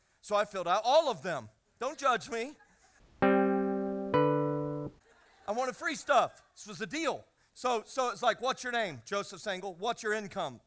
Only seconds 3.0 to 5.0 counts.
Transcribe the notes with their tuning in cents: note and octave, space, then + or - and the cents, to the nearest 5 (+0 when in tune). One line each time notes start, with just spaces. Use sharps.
G3 +0 C4 +10
D3 +0 B4 +0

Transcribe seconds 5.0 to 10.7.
I wanted free stuff. This was a deal. So, so it's like, what's your name? Joseph Sangl. What's your income?